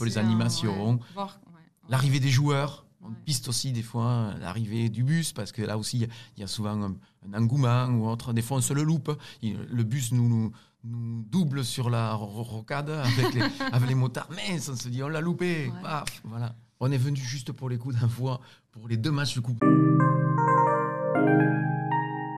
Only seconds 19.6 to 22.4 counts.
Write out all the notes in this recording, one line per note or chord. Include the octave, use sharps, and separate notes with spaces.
C3 D#3 G3 D5
C5
A#4
C5
A#4
D5
C3 D#3 G#3 F5
G5
G#5
A#5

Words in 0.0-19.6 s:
les animations. ouais, voir- ouais, ouais. L'arrivée des joueurs. On piste aussi des fois l'arrivée du bus parce que là aussi il y a- souvent un, un engouement ou autre. Des fois on se le loupe. Il- le bus nous, nous, nous double sur la ro- rocade avec les, avec les motards. Mais on se dit on l'a loupé. Ouais. Paf, voilà. On est venu juste pour les coups d'envoi pour les deux matchs de Coupe